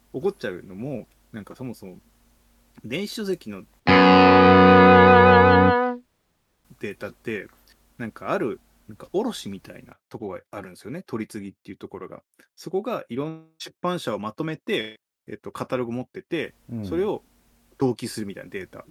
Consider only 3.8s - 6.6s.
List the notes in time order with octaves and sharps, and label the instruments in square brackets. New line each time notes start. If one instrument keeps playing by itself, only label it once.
[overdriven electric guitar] F#2 [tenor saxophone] B3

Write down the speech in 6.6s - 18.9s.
データって、なんかある、なんか卸みたいなとこがあるんですよね。取り次ぎっていうところが。そこがいろんな出版社をまとめて、えっと、カタログ持ってて、うんそれを同期するみたいなデータ。